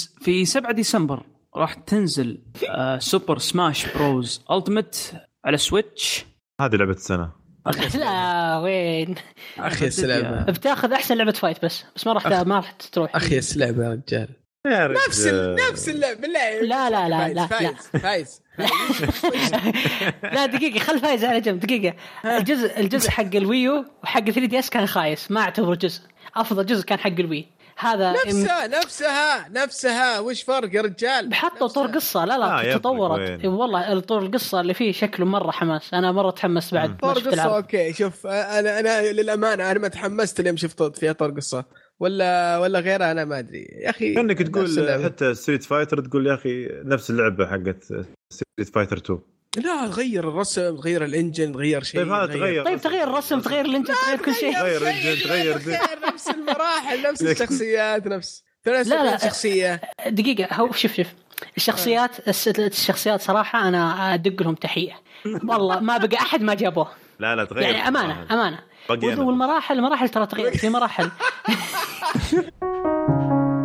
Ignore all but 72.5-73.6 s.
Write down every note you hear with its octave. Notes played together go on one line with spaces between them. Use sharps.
F#4
D#4
C#3
C#4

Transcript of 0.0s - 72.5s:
في 7 ديسمبر راح تنزل آه Super Smash Bros Ultimate على Switch هذه لعبة السنة. لا وين؟ أخي السلامه بتاخذ أحسن لعبة fight بس بس ما راح ما راح تروح. أخي السلامه يا رجال. نفس نفس اللعبة. بالله لا لا لا لا. فايز فايز لا دقيقة خل فايز على جنب دقيقة. الجزء الجزء حق ال Wii U وحق 3 DS كان خايس ما اعتبره جزء. أفضل جزء كان حق ال Wii هذا نفسها نفسها نفسها. وش فرق يا رجال؟ حطوا طور قصة. لا لا آه تطورت. والله طور القصة اللي فيه شكله مرة حماس. أنا مرة تحمست بعد طور قصة أوكي. شوف أنا أنا للأمانة أنا ما تحمست لين شفت فيها طور قصة. ولا ولا غيرها أنا ما أدري. يا أخي كأنك تقول حتى Street Fighter تقول يا أخي نفس اللعبة حقت Street Fighter 2 لا غير الرسم غير ال engine غير شيء طيب هذا تغير. طيب تغير الرسم تغير ال engine تغير كل شيء. تغير ال engine تغير نفس المراحل نفس الشخصيات نفس. لا لا شخصية. دقيقة هو شوف شوف. الشخصيات الشخصيات صراحة أنا أدق لهم تحية. والله ما بقى أحد ما جابوه. لا لا تغير. يعني أمانة أمانة. والمراحل المراحل ترى تغير في مراحل.